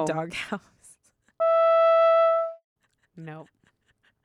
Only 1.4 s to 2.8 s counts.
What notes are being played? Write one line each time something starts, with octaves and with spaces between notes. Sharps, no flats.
E5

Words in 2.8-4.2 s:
No.